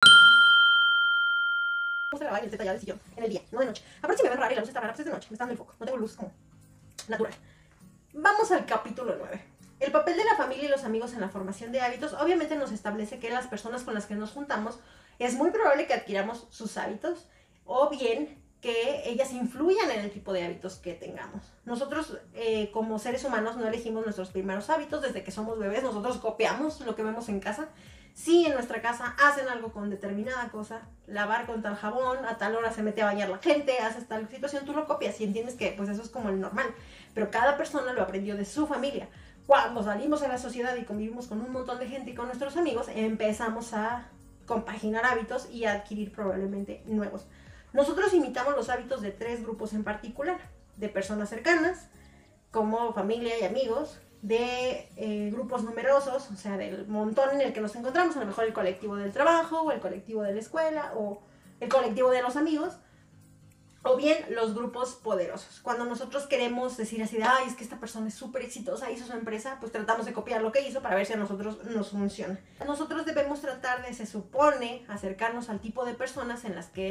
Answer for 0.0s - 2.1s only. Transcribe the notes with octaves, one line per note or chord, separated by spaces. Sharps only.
F6 G7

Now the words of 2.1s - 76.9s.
gusta grabar en el detallado del sillón, en el día, no de noche. Aparte si me ven raro y la luz está rara, pues es de noche, me está dando el foco, no tengo luz como natural. Vamos al capítulo 9. El papel de la familia y los amigos en la formación de hábitos obviamente nos establece que las personas con las que nos juntamos es muy probable que adquiramos sus hábitos o bien que ellas influyan en el tipo de hábitos que tengamos. Nosotros eh, como seres humanos no elegimos nuestros primeros hábitos desde que somos bebés, nosotros copiamos lo que vemos en casa. Si en nuestra casa hacen algo con determinada cosa, lavar con tal jabón, a tal hora se mete a bañar la gente, haces tal situación, tú lo copias y entiendes que pues eso es como el normal. Pero cada persona lo aprendió de su familia cuando salimos a la sociedad y convivimos con un montón de gente y con nuestros amigos, empezamos a compaginar hábitos y a adquirir probablemente nuevos. Nosotros imitamos los hábitos de tres grupos en particular, de personas cercanas, como familia y amigos, de eh, grupos numerosos, o sea, del montón en el que nos encontramos, a lo mejor el colectivo del trabajo, o el colectivo de la escuela, o el colectivo de los amigos, o bien los grupos poderosos. Cuando nosotros queremos decir así de, ay, es que esta persona es súper exitosa, hizo su empresa, pues tratamos de copiar lo que hizo para ver si a nosotros nos funciona. Nosotros debemos tratar de, se supone, acercarnos al tipo de personas en las que